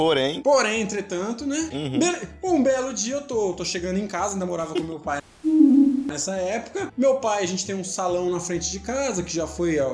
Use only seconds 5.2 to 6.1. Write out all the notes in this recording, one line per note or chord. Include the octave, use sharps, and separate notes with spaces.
D#4
C#4
B3
C#4